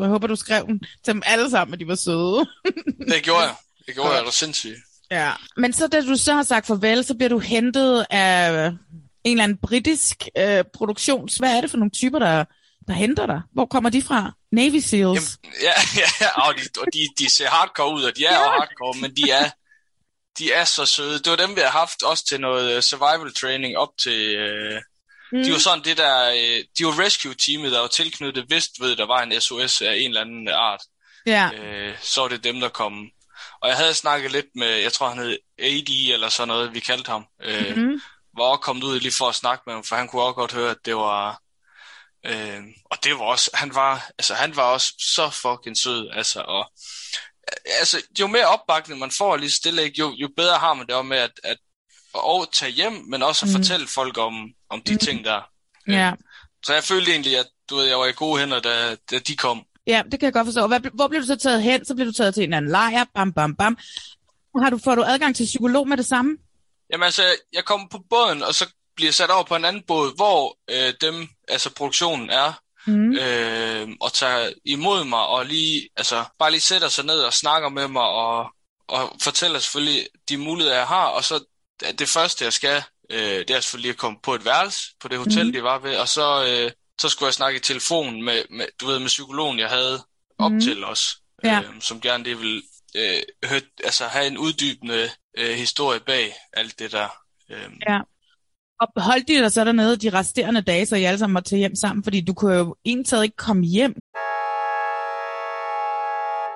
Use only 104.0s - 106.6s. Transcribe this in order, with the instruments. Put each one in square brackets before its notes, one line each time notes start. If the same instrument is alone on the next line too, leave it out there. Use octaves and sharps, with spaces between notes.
[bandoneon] G#4 A#4 C#5 E5 G#5 A5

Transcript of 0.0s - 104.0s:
Jeg håber, du skrev den til dem alle sammen, at de var søde. Det gjorde jeg. Det gjorde jeg, det var sindssygt. Ja. Men så da du så har sagt farvel, så bliver du hentet af en eller anden britisk øh, produktions... Hvad er det for nogle typer, der, der henter dig? Hvor kommer de fra? Navy Seals? Jamen, Ja, ja, ja, og de, og de, de ser hardcore ud, og de er ja. hardcore, men de er, de er så søde. Det var dem, vi har haft også til noget survival training op til... Øh, mm. De var sådan det der... Øh, de var rescue-teamet, der var tilknyttet, vidst ved, der var en SOS af en eller anden art. ja. Øh, så var det dem, der kom. Og jeg havde snakket lidt med, jeg tror han hed AD eller sådan noget, vi kaldte ham. Øh, Mhm. Var også kommet ud lige for at snakke med ham, for han kunne også godt høre, at det var... Øh, og det var også, han var, altså han var også så fucking sød, altså, og altså, jo mere opbakning man får lige stille, ikke, jo, jo bedre har man det også med at, at og tage hjem, men også at Mm. fortælle folk om, om de Mm. ting der. Ja. Så jeg følte egentlig, at du ved, jeg var i gode hænder, da, da de kom. ja, det kan jeg godt forstå. Hvad, hvor blev du så taget hen? Så blev du taget til en anden lejr. Bam, bam, bam. Har du, får du adgang til psykolog med det samme? Jamen altså, jeg kom på båden, og så bliver sat over på en anden båd, hvor øh, dem, altså produktionen er, Mm. øh, og tager imod mig, og lige, altså, bare lige sætter sig ned og snakker med mig, og, og fortæller selvfølgelig de muligheder, jeg har, og så det- det første, jeg skal, øh, det er selvfølgelig at komme på et værelse på det hotel, mm. de var ved, og så, øh, så skulle jeg snakke i telefon med, med, du ved, med psykologen, jeg havde op Mhm. til os, Ja. øh, som gerne det vil øh, høre, altså have en uddybende øh, historie bag alt det der. Øh, Ja. Og holdt de dig så dernede de resterende dage, så I alle sammen måtte tage hjem sammen? Fordi du kunne jo egentlig ikke komme hjem.